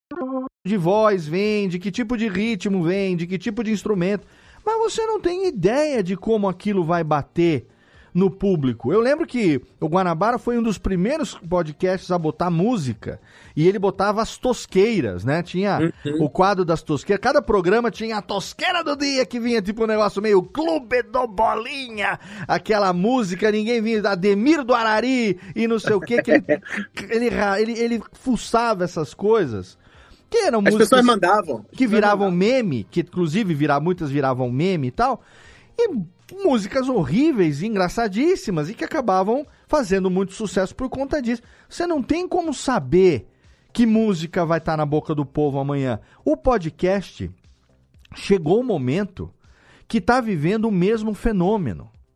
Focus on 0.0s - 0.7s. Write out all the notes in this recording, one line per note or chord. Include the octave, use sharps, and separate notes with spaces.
D4
F4
C4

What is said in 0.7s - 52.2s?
de voz vende, que tipo de ritmo vende, que tipo de instrumento. Mas você não tem ideia de como aquilo vai bater no público. Eu lembro que o Guanabara foi um dos primeiros podcasts a botar música e ele botava as tosqueiras, né? Tinha uhum. o quadro das tosqueiras. Cada programa tinha a tosqueira do dia que vinha tipo um negócio meio Clube do Bolinha, aquela música, ninguém vinha, Ademir do Arari e não sei o que, que ele, ele, ele, ele fuçava essas coisas. Que eram As músicas pessoas mandavam. Que viravam meme, que inclusive virar, muitas viravam meme e tal. E músicas horríveis e engraçadíssimas e que acabavam fazendo muito sucesso por conta disso. Você não tem como saber que música vai estar na boca do povo amanhã. O podcast chegou o um momento que está vivendo o mesmo fenômeno.